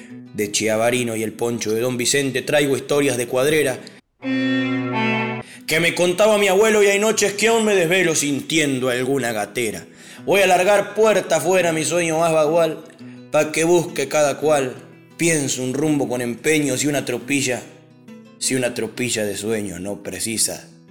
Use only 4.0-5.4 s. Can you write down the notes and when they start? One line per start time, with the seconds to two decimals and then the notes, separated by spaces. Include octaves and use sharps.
4.23 B2 C4
4.93 A3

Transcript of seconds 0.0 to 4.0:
de Chiavarino y el poncho de don Vicente, traigo historias de cuadrera